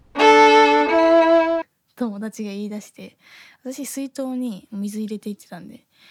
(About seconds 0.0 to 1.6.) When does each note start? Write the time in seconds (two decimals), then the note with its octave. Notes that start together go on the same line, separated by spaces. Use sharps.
0.17 D4 A4
0.89 E4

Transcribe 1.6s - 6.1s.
友達が言い出して私水筒に水入れていってたんで